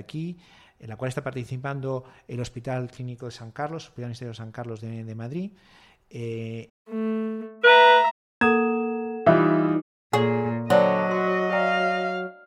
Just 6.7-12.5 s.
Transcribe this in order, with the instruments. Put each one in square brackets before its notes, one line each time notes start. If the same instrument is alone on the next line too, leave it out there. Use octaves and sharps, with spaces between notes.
[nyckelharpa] A3
[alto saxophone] B4 [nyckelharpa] E5 A#5
[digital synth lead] A#3 [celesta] A4 F#5 E7 [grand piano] D#6 G#6
[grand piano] E3 G3 F4 [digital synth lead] D#4 [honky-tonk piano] E5
[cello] A#2 [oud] G#4 [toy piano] C#5 C#6
[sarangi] D3 [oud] F#3 [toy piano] C5 D5 G5 [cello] D#5
[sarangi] F#4 [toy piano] C6
[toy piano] D5 G5 A#5 [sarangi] F5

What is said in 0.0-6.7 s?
aquí, en la cual está participando el Hospital Clínico de San Carlos, Hospital Ministerio de San Carlos de Madrid, eh,